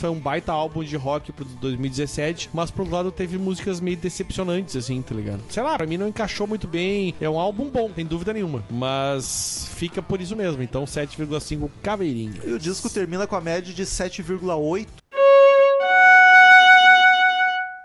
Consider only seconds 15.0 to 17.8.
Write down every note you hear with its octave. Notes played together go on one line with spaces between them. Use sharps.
C#5
F#5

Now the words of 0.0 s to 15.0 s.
Foi um baita álbum de rock pro 2017. Mas por outro lado, teve músicas meio decepcionantes, assim, tá ligado? Sei lá, pra mim não encaixou muito bem. É um álbum bom, sem dúvida nenhuma. Mas fica por isso mesmo. Então, 7,5 caveirinhas. E o disco termina com a média de 7,8.